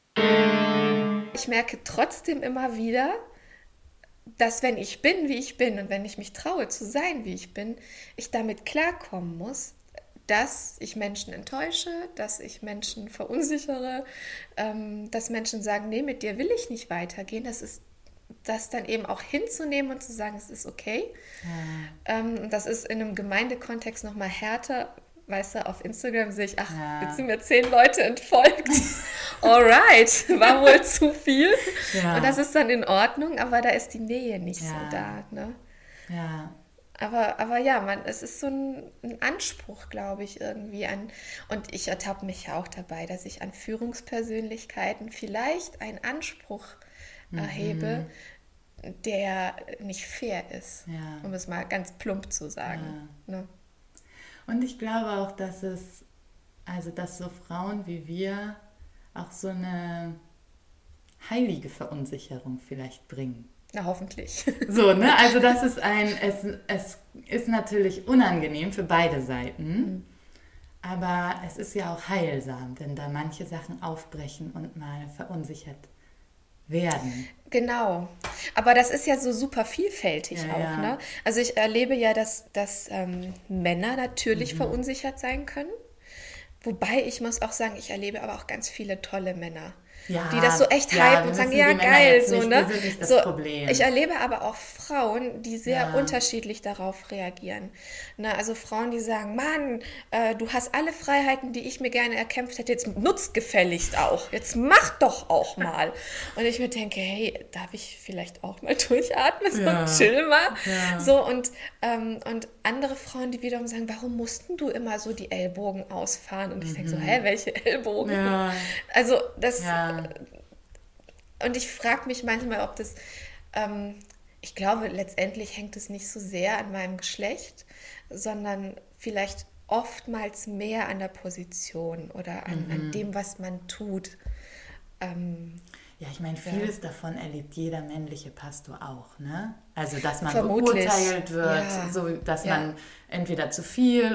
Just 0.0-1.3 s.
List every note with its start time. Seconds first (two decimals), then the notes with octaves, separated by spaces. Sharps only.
0.17 D3 G#3 A3 A4 D#5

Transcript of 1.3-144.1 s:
ich merke trotzdem immer wieder, dass wenn ich bin, wie ich bin und wenn ich mich traue zu sein, wie ich bin, ich damit klarkommen muss, dass ich Menschen enttäusche, dass ich Menschen verunsichere, ähm, dass Menschen sagen, nee, mit dir will ich nicht weitergehen. Das ist das dann eben auch hinzunehmen und zu sagen, es ist okay. Ja. Ähm, das ist in einem Gemeindekontext nochmal härter. Weißt du, auf Instagram sehe ich, ach, ja. jetzt sind mir zehn Leute entfolgt. Alright, war wohl zu viel. Ja. Und das ist dann in Ordnung, aber da ist die Nähe nicht so da. Ne? Ja. Aber, aber ja, man, es ist so ein, ein Anspruch, glaube ich, irgendwie an. Und ich ertappe mich ja auch dabei, dass ich an Führungspersönlichkeiten vielleicht einen Anspruch mhm. erhebe, der nicht fair ist, ja. um es mal ganz plump zu sagen. Ja. Ne? Und ich glaube auch, dass es, also dass so Frauen wie wir auch so eine heilige Verunsicherung vielleicht bringen. Na, hoffentlich. So, ne? Also das ist ein, es, es ist natürlich unangenehm für beide Seiten, mhm. aber es ist ja auch heilsam, wenn da manche Sachen aufbrechen und mal verunsichert werden. Genau. Aber das ist ja so super vielfältig ja, auch. Ja. Ne? Also ich erlebe ja, dass, dass ähm, Männer natürlich mhm. verunsichert sein können. Wobei ich muss auch sagen, ich erlebe aber auch ganz viele tolle Männer ja, die das so echt ja, hypen und sagen, ja geil, so, nicht, ne? so, Problem. Ich erlebe aber auch Frauen, die sehr ja. unterschiedlich darauf reagieren. Ne? Also Frauen, die sagen, Mann, äh, du hast alle Freiheiten, die ich mir gerne erkämpft hätte, jetzt nutzt gefälligst auch. Jetzt mach doch auch mal. und ich mir denke, hey, darf ich vielleicht auch mal durchatmen so ja. chill mal? So und, ähm, und andere Frauen, die wiederum sagen, warum mussten du immer so die Ellbogen ausfahren? Und ich mhm. denke so, hä, welche Ellbogen? Also das und ich frage mich manchmal, ob das, ähm, ich glaube, letztendlich hängt es nicht so sehr an meinem Geschlecht, sondern vielleicht oftmals mehr an der Position oder an, mhm. an dem, was man tut. Ähm, ja, ich meine, vieles ja. davon erlebt jeder männliche Pastor auch, ne? Also, dass man Vermutlich. beurteilt wird, ja. so, dass ja. man entweder zu viel